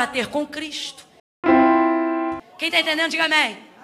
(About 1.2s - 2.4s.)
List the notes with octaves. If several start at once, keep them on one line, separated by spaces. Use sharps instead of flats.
C4 E4 F4